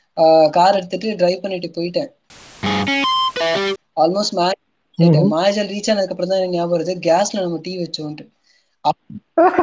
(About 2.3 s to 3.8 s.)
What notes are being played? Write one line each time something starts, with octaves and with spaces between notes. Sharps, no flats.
G2 G#4
C#4
C6
B4 E5
G4 D5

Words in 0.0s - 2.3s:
கார் எடுத்துட்டு டிரைவ் பண்ணிட்டு போயிட்டேன்.